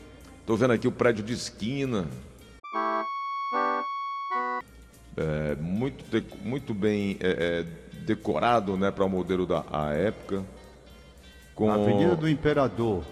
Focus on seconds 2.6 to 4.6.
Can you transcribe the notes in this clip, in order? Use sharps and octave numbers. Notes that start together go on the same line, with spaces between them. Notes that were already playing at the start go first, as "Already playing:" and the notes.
D6
A3 E4 G4 C#6
B3 D4 G4
B3 F#4 B5